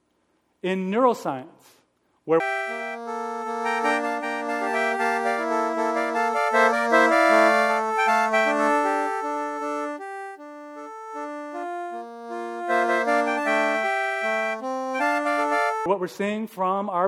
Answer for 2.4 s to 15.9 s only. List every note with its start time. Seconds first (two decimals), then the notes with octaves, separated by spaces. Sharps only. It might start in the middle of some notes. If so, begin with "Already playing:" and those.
Already playing: G4 E5 G5
2.69 A#3
3.07 A4
3.46 A#3
3.65 G5 A#5
3.84 D4 G5 A#5
4.03 F5 A5
4.22 A#3 G5 A#5
4.48 F5 A5
4.61 G4 A5
4.73 E5 G5
4.99 A#3 F5 A5
5.25 D5 F5
5.38 E4
5.50 A4
5.76 A#3 A4
5.95 D5 F5
6.15 A4 F5 A5
6.34 D5 F5
6.53 A#3 C5 E5
6.72 A#4 D5
6.92 E4 C5 E5
7.10 D5 F5
7.30 A3
7.69 A4
7.98 G5
8.07 A3 F5 A5
8.33 E5 G5
8.46 D4
8.59 A4
8.84 G4
9.23 D4
9.61 D4
9.99 G4
10.38 D4
10.76 A4
11.15 D4
11.53 F4
11.92 A#3
12.30 F4
12.69 A#3 C5 E5
12.88 C5 E5
13.07 D4 D5 F5
13.26 G5
13.37 A5
13.46 A3 E5 G5
13.84 G4
14.23 A3
14.61 C4
14.94 G5
15.00 D4 F5 A5
15.25 D5 F5
15.38 A4
15.51 D5 F5